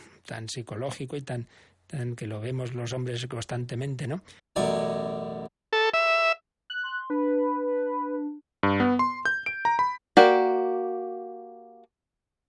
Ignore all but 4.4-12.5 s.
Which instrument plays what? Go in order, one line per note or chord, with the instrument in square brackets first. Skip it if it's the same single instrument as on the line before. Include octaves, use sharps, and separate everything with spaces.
[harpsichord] A1 F#2 B2 D5 G#5
[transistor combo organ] A4
E5
[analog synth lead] F#6
[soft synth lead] C6
[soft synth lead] D4 [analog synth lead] B4
[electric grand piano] G2
B3
C6
G6
D7
A#5
B5
[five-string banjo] A#3 F#4 G4 D5